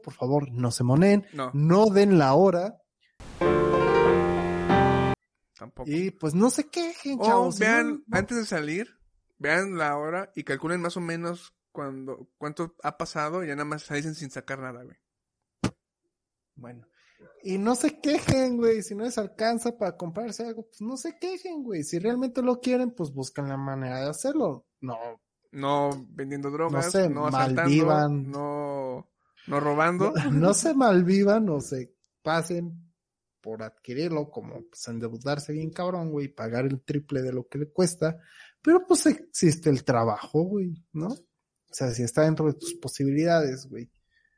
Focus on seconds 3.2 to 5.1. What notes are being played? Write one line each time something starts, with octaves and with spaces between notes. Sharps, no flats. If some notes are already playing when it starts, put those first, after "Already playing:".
D2 D3 F3 C5
C5
A#4
G4
A#4
F2 F3
F4
F2 C3 G3 G4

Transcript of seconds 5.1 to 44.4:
tampoco. Y pues no se quejen, O chavos. vean, No, antes de salir, vean la hora y calculen más o menos cuando, cuánto ha pasado y ya nada más se dicen sin sacar nada, güey. Bueno. Y no se quejen, güey. Si no les alcanza para comprarse algo, pues no se quejen, güey. Si realmente lo quieren, pues buscan la manera de hacerlo. No, No vendiendo drogas, No sé, no malvivan. no, no robando. no se malvivan o se pasen por adquirirlo, como pues endeudarse bien cabrón, güey, pagar el triple de lo que le cuesta. Pero pues existe el trabajo, güey, ¿no? O sea, si está dentro de tus posibilidades, güey.